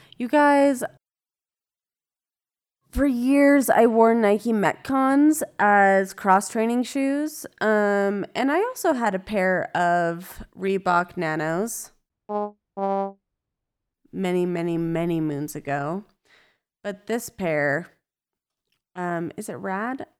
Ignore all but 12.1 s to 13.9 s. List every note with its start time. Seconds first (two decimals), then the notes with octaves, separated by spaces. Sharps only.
12.30 G#3
12.77 G3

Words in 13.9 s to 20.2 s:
many, many, many moons ago. But this pair, um, is it rad?